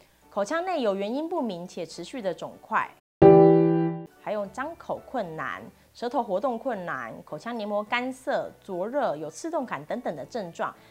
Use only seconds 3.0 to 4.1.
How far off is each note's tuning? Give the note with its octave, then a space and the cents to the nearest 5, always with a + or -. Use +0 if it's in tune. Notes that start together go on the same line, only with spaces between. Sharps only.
E3 +10 G4 +0 D5 +0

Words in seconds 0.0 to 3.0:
口腔内有原因不明且持续的肿块，